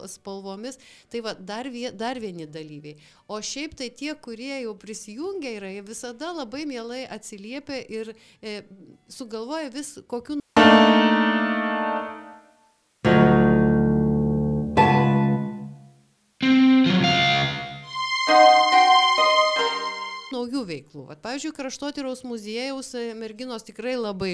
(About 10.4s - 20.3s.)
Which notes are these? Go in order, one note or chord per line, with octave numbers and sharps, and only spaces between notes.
A3 A#3 D4 D#4
D2 F3 F#3 D#4
C#2 B4 F#5 A5
C4
F3 F#3
C#2 F5
C6
D#3 D#4 F#5
F#4 G5
D#5
G3 A#4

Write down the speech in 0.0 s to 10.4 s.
spalvomis. Tai va, dar, vie, dar vieni dalyviai. O šiaip tai tie, kurie jau prisijungia yra, jie visada labai mielai atsiliepia ir e, sugalvoja vis kokių